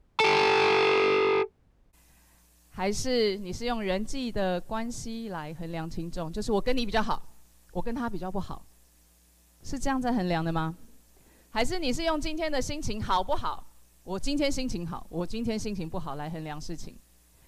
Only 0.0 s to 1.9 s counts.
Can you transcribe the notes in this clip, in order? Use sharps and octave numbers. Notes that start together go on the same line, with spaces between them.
G4 A4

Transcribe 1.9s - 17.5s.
还是你是用人际的关系来衡量轻重？就是我跟你比较好，我跟他比较不好，是这样在衡量的吗？还是你是用今天的心情好不好？我今天心情好，我今天心情不好来衡量事情？